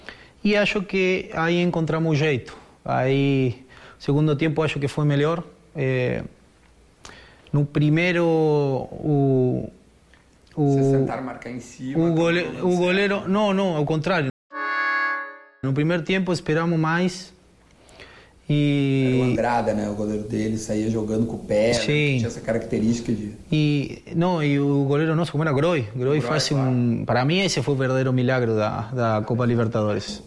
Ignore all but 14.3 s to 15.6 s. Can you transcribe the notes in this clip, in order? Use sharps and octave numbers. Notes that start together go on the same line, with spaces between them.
D4 E4 G#4 C#5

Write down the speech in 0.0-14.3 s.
e acho que aí encontramos jeito. Aí, segundo tempo, acho que foi melhor. É, no primeiro, o, o, Se sentar marcar em cima. O, gole, o goleiro. Não, não, ao contrário.